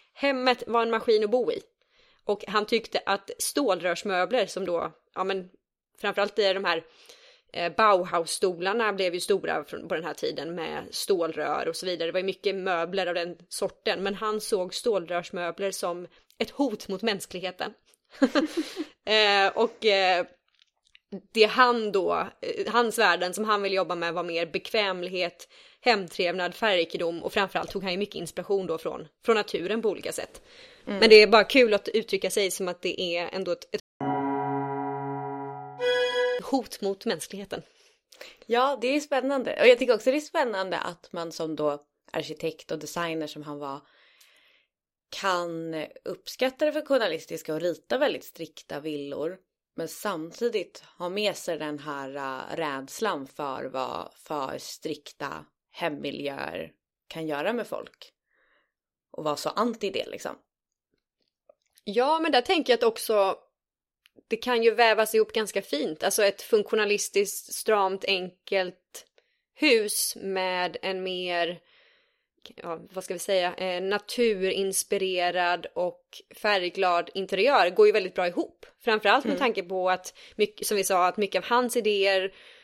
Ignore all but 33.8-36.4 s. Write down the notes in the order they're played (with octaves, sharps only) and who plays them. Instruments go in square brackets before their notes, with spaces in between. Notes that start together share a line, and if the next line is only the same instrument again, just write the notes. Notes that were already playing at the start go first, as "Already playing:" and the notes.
[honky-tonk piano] C#3 [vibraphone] F#5
[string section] B4 G#6